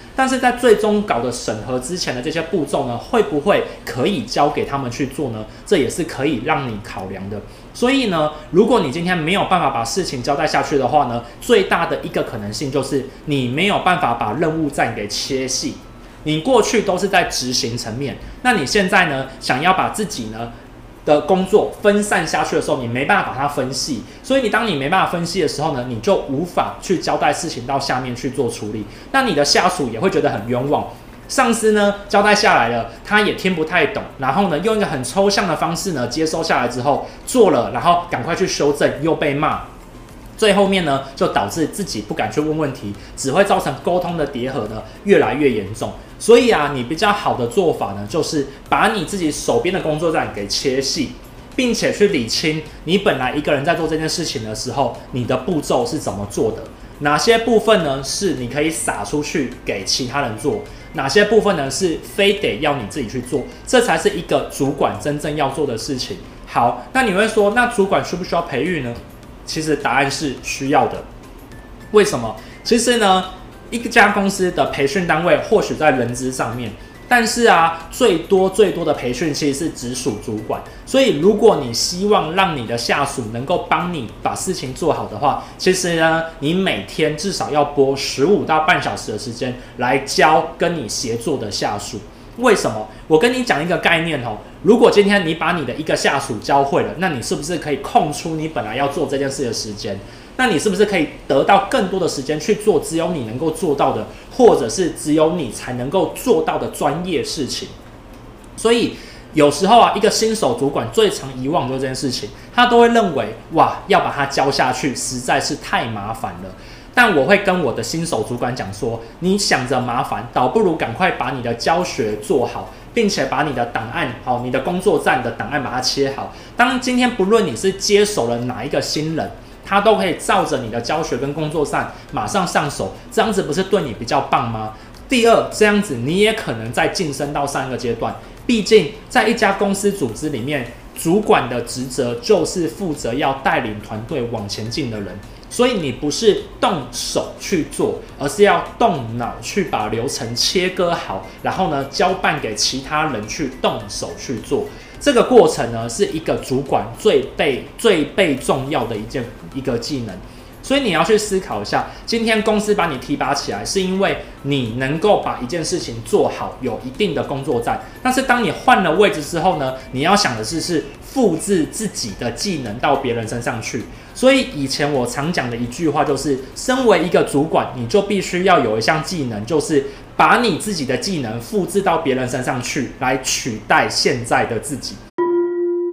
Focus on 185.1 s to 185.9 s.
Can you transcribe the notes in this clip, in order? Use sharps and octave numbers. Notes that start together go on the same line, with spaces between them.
F4